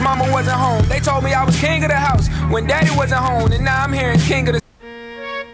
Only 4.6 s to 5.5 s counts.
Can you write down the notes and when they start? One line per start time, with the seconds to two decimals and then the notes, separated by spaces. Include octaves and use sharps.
4.81 A#3 A#4
5.16 C#5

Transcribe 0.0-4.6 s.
mama wasn't home. They told me I was king of the house when daddy wasn't home. And now I'm hearing king of the